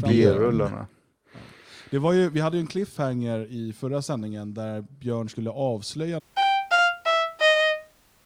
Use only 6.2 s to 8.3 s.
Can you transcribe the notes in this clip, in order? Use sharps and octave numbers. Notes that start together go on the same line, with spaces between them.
G5
F5
E5
D#5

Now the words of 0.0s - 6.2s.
B-rullarna. Det var ju, vi hade ju en cliffhanger i förra sändningen där Björn skulle avslöja